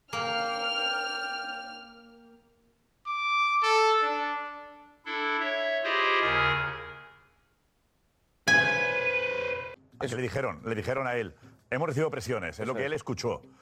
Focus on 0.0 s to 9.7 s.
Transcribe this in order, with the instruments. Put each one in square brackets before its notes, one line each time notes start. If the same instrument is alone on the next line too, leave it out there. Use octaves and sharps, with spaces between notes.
[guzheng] A#3 [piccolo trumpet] G5 [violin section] F6
[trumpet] D6
A4
D4
[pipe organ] D4 E4 A4
C#5 E5
E4 F4 G4 G#4 C5 D#5
D#2 C#3 G#4 A#4 G#5
[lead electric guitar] B4 C5 [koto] G#5 [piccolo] D#7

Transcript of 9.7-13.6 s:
Que le dijeron, le dijeron a él, hemos recibido presiones, es lo Eso que es. él escuchó.